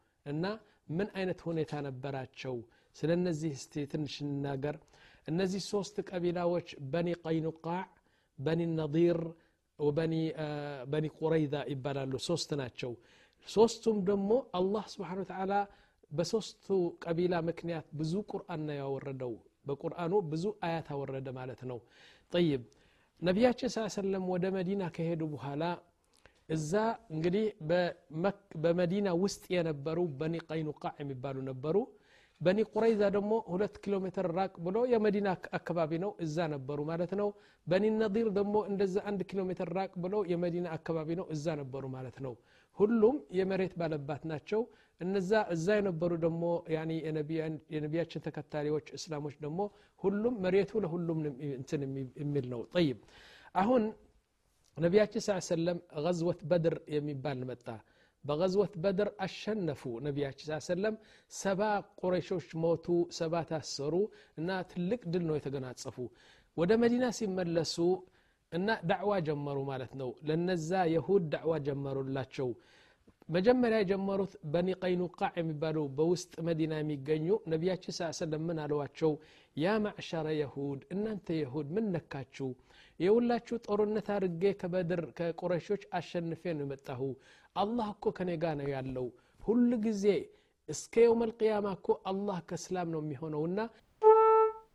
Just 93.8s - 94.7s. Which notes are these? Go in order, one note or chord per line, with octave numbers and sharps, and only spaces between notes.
A4